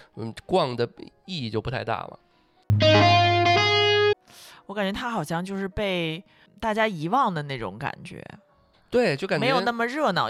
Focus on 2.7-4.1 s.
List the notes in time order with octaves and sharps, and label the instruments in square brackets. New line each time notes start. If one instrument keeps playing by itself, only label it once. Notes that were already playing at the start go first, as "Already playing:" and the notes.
Already playing: [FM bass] G#2
[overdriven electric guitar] D#4
G#4
F4
F4
G#4